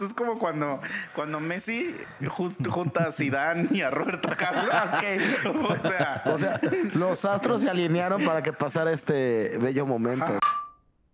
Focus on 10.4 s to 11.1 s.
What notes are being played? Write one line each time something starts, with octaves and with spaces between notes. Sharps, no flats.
D6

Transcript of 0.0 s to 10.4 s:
Es como cuando, cuando Messi junta a Zidane y a Roberto Carlos. o sea, O sea, los astros se alinearon para que pasara este bello momento, Ajá.